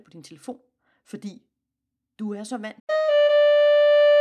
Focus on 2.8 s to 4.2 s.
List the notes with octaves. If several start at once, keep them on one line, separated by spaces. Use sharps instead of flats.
D#5
D5
D5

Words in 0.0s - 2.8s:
på din telefon, fordi du er så vant